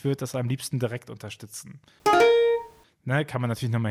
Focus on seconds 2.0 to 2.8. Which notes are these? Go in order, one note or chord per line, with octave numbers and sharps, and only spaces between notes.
G#4
F4
A#4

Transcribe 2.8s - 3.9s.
Ne, kann man natürlich nochmal